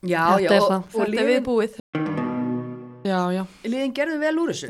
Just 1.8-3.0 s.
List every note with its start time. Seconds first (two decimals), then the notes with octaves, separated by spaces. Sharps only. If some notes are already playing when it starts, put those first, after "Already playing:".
1.95 D#3
2.06 G2
2.17 B2